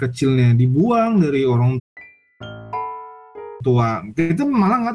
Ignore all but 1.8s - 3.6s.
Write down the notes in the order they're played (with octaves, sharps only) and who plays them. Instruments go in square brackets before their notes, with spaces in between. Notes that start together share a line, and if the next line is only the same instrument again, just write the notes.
[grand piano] B6 D7
A1 F6 G7
[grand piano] A4 [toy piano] F#5 A5 B5
[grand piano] G#4 A#4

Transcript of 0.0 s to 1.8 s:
kecilnya dibuang dari orang